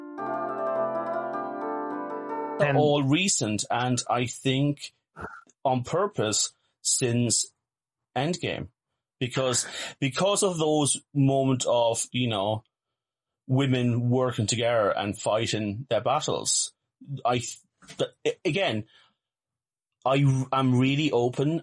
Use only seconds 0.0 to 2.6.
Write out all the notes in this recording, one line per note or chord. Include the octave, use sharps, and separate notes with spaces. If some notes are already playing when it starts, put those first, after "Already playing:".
Already playing: D4 F4
C3 F3 A3 G4
F4
G4
E5
D5
C5
C3 F3 A3 B4
E4
E4
F4
D3 G3 C4 G4
A4
D3 G3 C4 B4
A4
A4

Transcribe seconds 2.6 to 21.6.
are And- all recent, and I think on purpose since Endgame, because because of those moments of you know women working together and fighting their battles. I again, I am really open